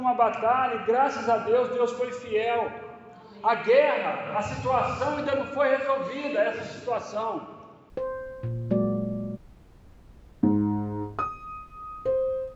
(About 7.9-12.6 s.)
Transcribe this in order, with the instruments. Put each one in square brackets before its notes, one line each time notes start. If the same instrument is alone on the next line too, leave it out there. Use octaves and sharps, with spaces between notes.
[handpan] C5
A#2
F#3 G#3 A#3 F#4 D5
[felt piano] G#2
D#6
C5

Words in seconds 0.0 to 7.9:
uma batalha e graças a Deus Deus foi fiel. A guerra, a situação ainda não foi resolvida, essa situação.